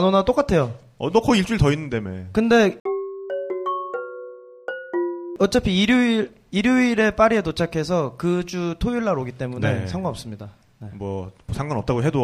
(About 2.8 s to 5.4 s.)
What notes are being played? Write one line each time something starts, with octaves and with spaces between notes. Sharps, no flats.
G4
C#5
F#4
C#6
B4
C5
F4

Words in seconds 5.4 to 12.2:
어차피 일요일 일요일에 파리에 도착해서 그주 토요일 날 오기 때문에 네. 상관없습니다. 네. 뭐 상관없다고 해도